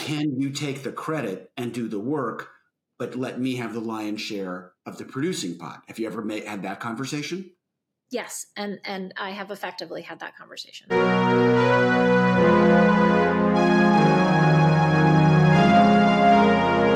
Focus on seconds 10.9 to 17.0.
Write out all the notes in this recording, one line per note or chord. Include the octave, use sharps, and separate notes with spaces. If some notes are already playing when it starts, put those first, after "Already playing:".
Already playing: B2 F#3 A#4
B4
F2 F3 G#3
G#5
F2 D#3 F#3 G#5
F2 C#3 G#3 F5
A#4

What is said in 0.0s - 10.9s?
Can you take the credit and do the work, but let me have the lion's share of the producing pot? Have you ever made, had that conversation? Yes, and and I have effectively had that conversation.